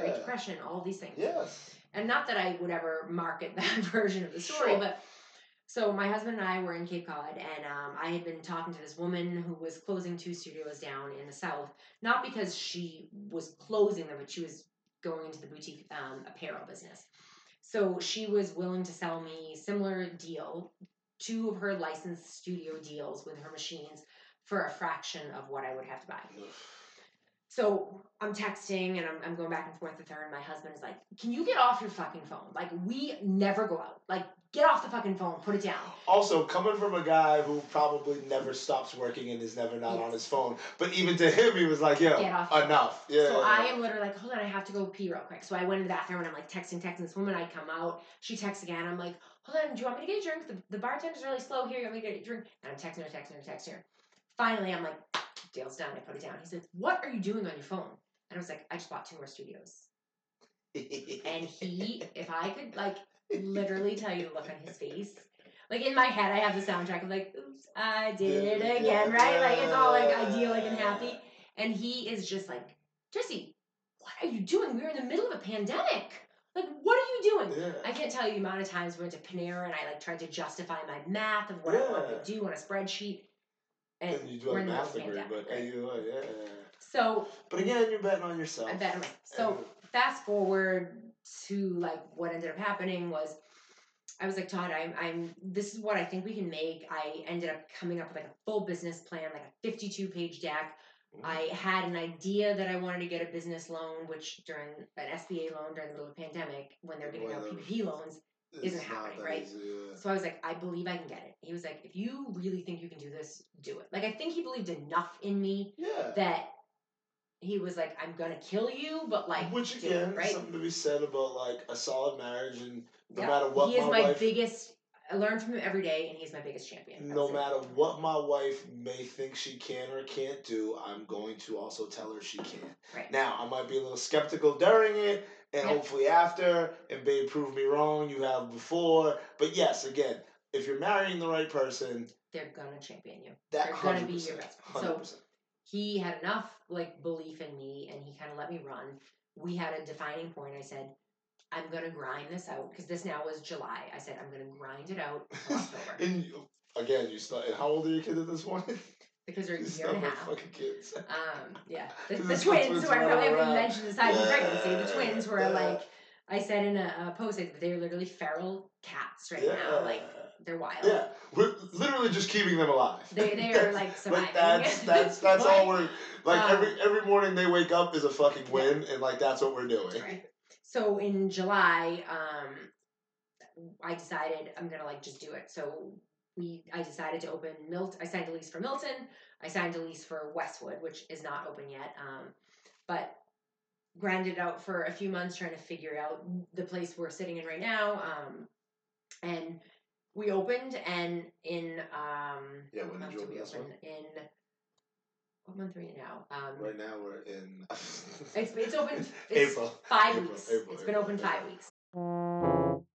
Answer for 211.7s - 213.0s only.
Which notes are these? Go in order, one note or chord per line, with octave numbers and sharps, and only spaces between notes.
F3
F2 C#3 E3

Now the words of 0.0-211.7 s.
Great Depression, all these things. Yes. And not that I would ever market that version of the story, Sure. but so my husband and I were in Cape Cod, and um, I had been talking to this woman who was closing two studios down in the south, not because she was closing them, but she was going into the boutique um, apparel business. So she was willing to sell me similar deal, two of her licensed studio deals with her machines for a fraction of what I would have to buy. So I'm texting and I'm, I'm going back and forth with her, and my husband is like, Can you get off your fucking phone? Like, we never go out. Like, get off the fucking phone, put it down. Also, coming from a guy who probably never stops working and is never not on his phone, but even to him, he was like, "Yo, Get off. enough." Yeah. So I am literally like, Hold on, I have to go pee real quick. So I went in the bathroom and I'm like texting, texting this woman. I come out, she texts again. I'm like, Hold on, do you want me to get a drink? The, the bartender's really slow here. You want me to get a drink? And I'm texting her, texting her, texting her. Finally, I'm like, Deal's done. I put it down. He says, What are you doing on your phone? And I was like, I just bought two more studios. And he, if I could like literally tell you the look on his face. Like in my head, I have the soundtrack of like, oops, I did it again, right? Like it's all like yeah. idyllic and happy. And he is just like, Jesse, what are you doing? We're in the middle of a pandemic. Like, what are you doing? yeah. I can't tell you the amount of times we went to Panera and I like tried to justify my math of what I wanted to do on a spreadsheet. And, and you do a in the middle math degree, but right? anyway, yeah. So But again, you're betting on yourself. I bet. I'm like- So fast forward to like what ended up happening was I was like, Todd, I'm, I'm, this is what I think we can make. I ended up coming up with like a full business plan, like a 52 page deck. Mhm. I had an idea that I wanted to get a business loan, which during an SBA loan during the middle of the pandemic, when they're giving out PPP loans. Isn't happening, right? easy, yeah. So I was like, I believe I can get it. He was like, if you really think you can do this, do it. Like, I think he believed enough in me Yeah. that he was like, I'm gonna kill you, but like, Which again, it, right? something to be said about like a solid marriage, and no Yeah. matter what he is my, my, wife, biggest. I learn from him every day, and he's my biggest champion. no That's it. matter what my wife may think she can or can't do, I'm going to also tell her she can. Right. Now, I might be a little skeptical during it, and Yeah. hopefully after, and babe, prove me wrong. You have before, but yes, again, if you're marrying the right person, They're gonna champion you. that They're gonna be your best friend. hundred So- percent. He had enough like belief in me and he kind of let me run. We had a defining point. I said, I'm gonna grind this out because this now was July. I said I'm gonna grind it out October And you, again, you start. How old are your kids at this point? because they're a you year and a half. fucking kids. Um, yeah, the, the twins. So I probably haven't mentioned the size of pregnancy. The twins were yeah. like, I said in a, a post, like, they're literally feral cats right now. Like they're wild. yeah, we're literally just keeping them alive. They they are like surviving. Like that's that's that's all we're like Um, every every morning they wake up is a fucking win and like that's what we're doing. Right. So in July, um, I decided I'm gonna like just do it. So we, I decided to open Milt. I signed a lease for Milton. I signed a lease for Westwood, which is not open yet. Um, but grinded out for a few months trying to figure out the place we're sitting in right now. Um, and we opened, and in um, Yeah, when did you open this one? In what month are we in now? Um, Right now we're in it's it's open. It's April. Five April, weeks. April, it's been open April. five weeks.